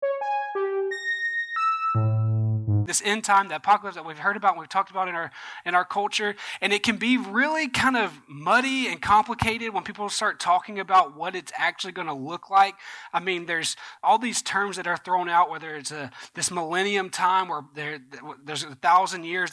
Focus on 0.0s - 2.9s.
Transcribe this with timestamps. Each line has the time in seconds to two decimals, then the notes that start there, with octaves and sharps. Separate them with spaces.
0.02 C#5
0.21 G#5
0.55 G4
0.91 A#6
1.56 E6
1.95 A2
2.67 G#2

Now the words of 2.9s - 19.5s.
this end time, the apocalypse that we've heard about and we've talked about in our, in our culture. And it can be really kind of muddy and complicated when people start talking about what it's actually going to look like. I mean, there's all these terms that are thrown out, whether it's a, this millennium time where there, there's a thousand years